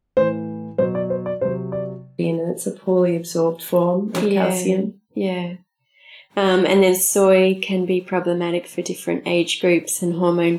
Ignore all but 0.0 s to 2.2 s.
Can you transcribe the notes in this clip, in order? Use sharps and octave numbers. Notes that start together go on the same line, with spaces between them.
A2 E3 C5
B2 F#3 C5
D5
C5
D5
C3 F#3 C5
D5